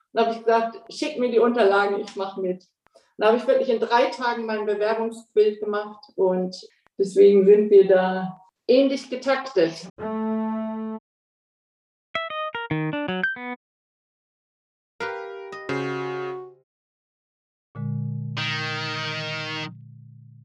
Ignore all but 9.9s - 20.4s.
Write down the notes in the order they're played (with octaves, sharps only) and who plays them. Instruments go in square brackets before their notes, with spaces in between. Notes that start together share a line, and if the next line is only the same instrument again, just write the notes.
[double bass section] A3
[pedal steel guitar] E5
D#5
A#4
D#3
D4
F#3
G6
B3
[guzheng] G4 B4 F5 [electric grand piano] A#4
[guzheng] D#5
[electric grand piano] C#3 [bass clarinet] F#4 [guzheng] C5
[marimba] A#2 D3 G#3
[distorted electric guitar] D#3